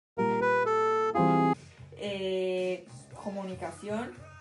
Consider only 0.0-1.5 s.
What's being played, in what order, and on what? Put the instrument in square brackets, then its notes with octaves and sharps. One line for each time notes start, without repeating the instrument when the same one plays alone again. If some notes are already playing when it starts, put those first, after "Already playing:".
[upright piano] A#2 G3 A#3 [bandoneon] A#4
[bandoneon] B4
A4
[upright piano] E3 G3 C4 F4 [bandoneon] G#4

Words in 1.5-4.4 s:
Eh, comunicación.